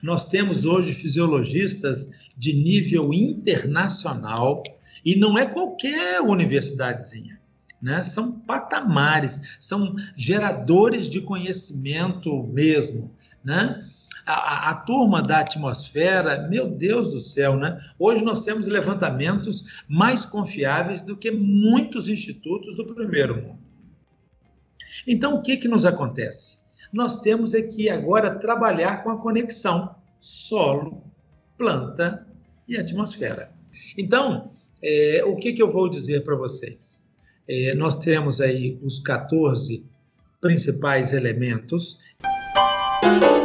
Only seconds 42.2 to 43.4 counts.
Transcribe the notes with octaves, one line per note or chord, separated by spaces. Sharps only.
G5
D5 G5 B5 C6 F#7
G#3 F4 F#4
D4 D#4 G#4 A4 B4 C#5